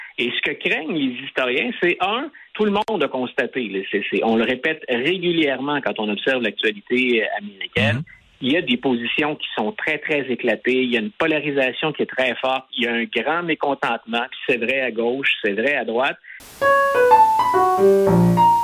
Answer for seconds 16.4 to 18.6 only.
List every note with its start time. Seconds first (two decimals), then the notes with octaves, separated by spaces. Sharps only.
16.62 C#5
16.95 B4
17.11 A5
17.39 B5
17.54 F#4
17.77 G3
18.06 A#1
18.37 A#5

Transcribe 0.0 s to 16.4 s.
Et ce que craignent les historiens, c'est un, tout le monde a constaté, on le répète régulièrement quand on observe l'actualité américaine. Mm-hmm. Il y a des positions qui sont très, très éclatées. Il y a une polarisation qui est très forte. Il y a un grand mécontentement. Puis c'est vrai à gauche, c'est vrai à droite.